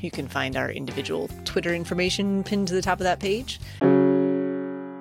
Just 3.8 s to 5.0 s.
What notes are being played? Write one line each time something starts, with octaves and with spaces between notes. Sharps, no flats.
C#3 F#3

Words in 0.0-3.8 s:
You can find our individual Twitter information pinned to the top of that page.